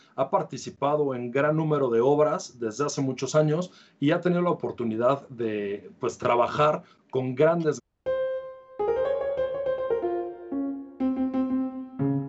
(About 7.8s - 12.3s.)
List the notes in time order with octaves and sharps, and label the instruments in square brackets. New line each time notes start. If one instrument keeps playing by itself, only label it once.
[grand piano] C5
G#4
A#4
C5
C#5
C#5
C5
C#5
C5
C5
A#4
F4
C#4
C4
C4
C4
C4
C#3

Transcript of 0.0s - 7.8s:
ha participado en gran número de obras desde hace muchos años y ha tenido la oportunidad de pues trabajar con grandes,